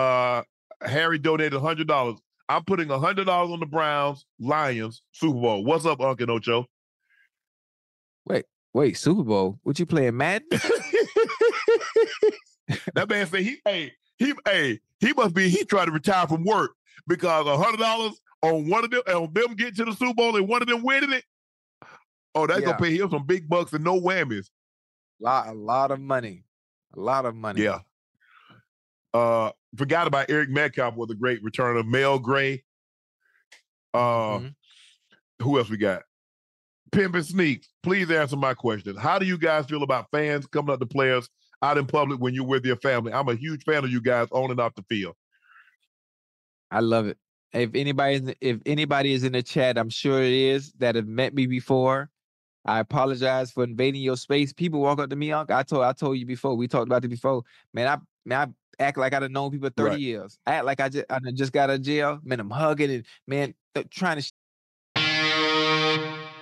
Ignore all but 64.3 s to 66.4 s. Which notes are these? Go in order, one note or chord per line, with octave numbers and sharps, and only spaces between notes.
D#3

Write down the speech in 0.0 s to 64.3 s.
Uh, Harry donated hundred dollars. I'm putting hundred dollars on the Browns Lions Super Bowl. What's up, Uncle Ocho? Wait, wait, Super Bowl? What you playing, Madden? that man said he hey he hey he must be he tried to retire from work because a hundred dollars on one of them on them getting to the Super Bowl and one of them winning it. Oh, that's Yeah. gonna pay him some big bucks and no whammies. Lot, a lot of money, a lot of money. Yeah. Uh, forgot about Eric Metcalf with a great return of Mel Gray. Uh, Mhm. who else we got? Pimp and Sneaks. Please answer my question. How do you guys feel about fans coming up to players out in public when you're with your family? I'm a huge fan of you guys on and off the field. I love it. If anybody, if anybody is in the chat, I'm sure it is that have met me before. I apologize for invading your space. People walk up to me, Unc. I told, I told you before. We talked about it before. Man, I, man, I act like I done known people 30 Right. years. I act like I just, I just got out of jail. Man, I'm hugging and man, trying to